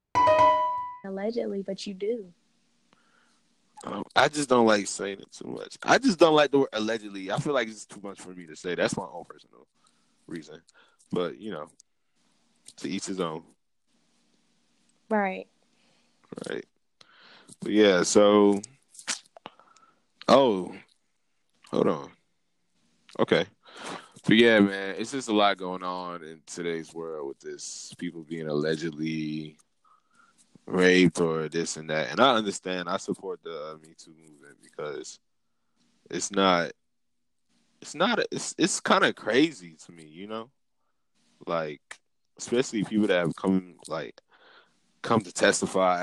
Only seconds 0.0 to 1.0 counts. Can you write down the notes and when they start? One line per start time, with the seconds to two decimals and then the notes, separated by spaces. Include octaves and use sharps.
0.15 B5
0.27 D#5
0.39 B5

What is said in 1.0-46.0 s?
allegedly, but you do. Um, I just don't like saying it too much. I just don't like the word allegedly. I feel like it's too much for me to say. That's my own personal reason. But you know, to each his own. Right. Right. But yeah, so oh hold on. Okay. But yeah, man, it's just a lot going on in today's world with this people being allegedly raped or this and that. And I understand I support the uh, Me Too movement because it's not it's not it's it's kind of crazy to me, you know? Like especially people that have come like come to testify